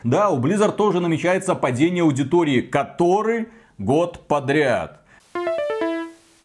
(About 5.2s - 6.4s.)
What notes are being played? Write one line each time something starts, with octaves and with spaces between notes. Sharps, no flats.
F4
E5
D5
A4
E4